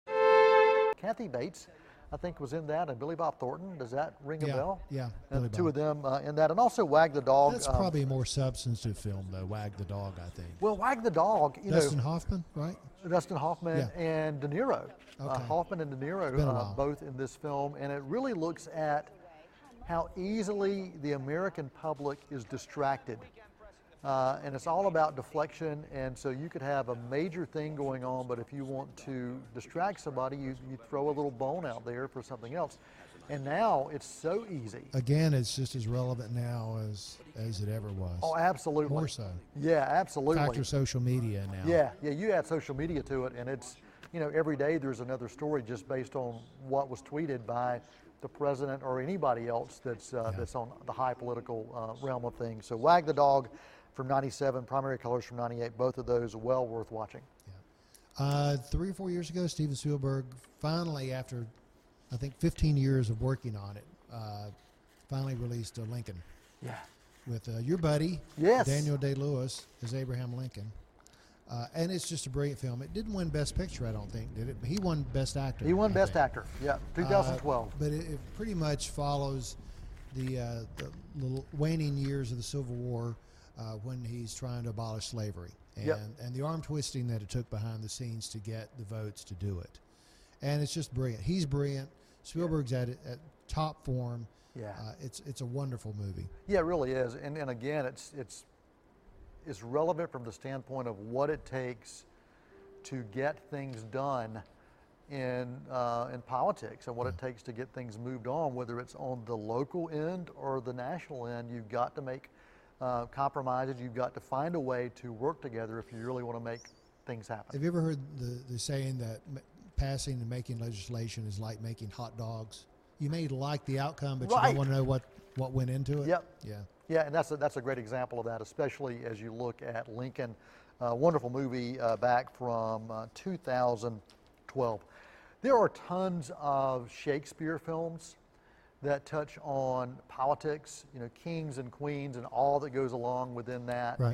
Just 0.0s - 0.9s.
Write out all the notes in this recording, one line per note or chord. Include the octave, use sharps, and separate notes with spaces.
A4 C5